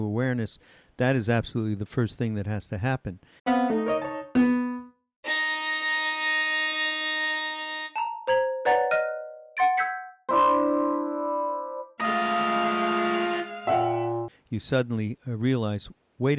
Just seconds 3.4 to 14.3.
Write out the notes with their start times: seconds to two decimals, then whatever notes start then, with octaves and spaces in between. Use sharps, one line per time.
3.46 B3 C4 F5
3.70 A3 D#4
3.86 A#4 C#5 D#5
4.02 C#5 A5
4.35 B3
5.25 D#4 A#5
7.96 A5 A#5
8.27 C5 A#5 G#6 F#7
8.65 B4 C#5 D5 F#5 A#5 A6
8.91 D#5 F6 F#6 D#7
9.57 F#5 C6 A6 D7
9.77 E6 G6 G#6 B6 C#7
10.29 D4 E4 C5
12.01 G#3 A3 F4 D#5 F5
13.67 A#2 E5 F#5 G5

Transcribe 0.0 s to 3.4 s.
awareness, that is absolutely the first thing that has to happen.